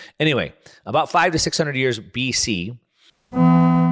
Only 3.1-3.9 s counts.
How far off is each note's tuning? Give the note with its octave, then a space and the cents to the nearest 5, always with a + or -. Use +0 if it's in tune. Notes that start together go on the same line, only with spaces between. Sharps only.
E3 +25 B3 +45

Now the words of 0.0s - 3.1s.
Anyway, about five to 600 years BC,